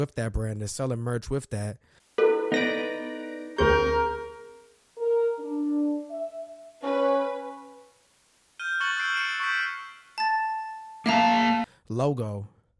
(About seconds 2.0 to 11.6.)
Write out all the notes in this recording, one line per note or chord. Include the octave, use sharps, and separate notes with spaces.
E4 A4 B4
B3 D#4 B4 D5 A#6 D7
D2 C4 G#4 A#4 G6
A#4
D4
E5
C#4 B4
F6 G6 D#7 G7
C#6 F#6 A6 C#7 F#7 G7
E6 F6 G6 C7 D7
C#7 D7 E7
C#6 G6 B6
A5 A6
A#3 E5 F5 A5 A#5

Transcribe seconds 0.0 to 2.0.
with that brand. They're selling merch with that